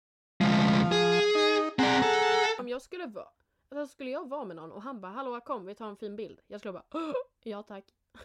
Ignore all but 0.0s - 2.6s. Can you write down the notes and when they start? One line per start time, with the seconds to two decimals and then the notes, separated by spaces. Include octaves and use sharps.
0.41 D2 F3 G#3
0.92 G#4
1.35 D#4
1.79 C4 G#4 D5 F#5 A#5
2.02 A4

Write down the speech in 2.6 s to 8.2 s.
om jag skulle vara alltså, skulle jag vara med någon och han bara hallå kom vi tar en fin bild. Jag skulle bara "Åh, ja tack.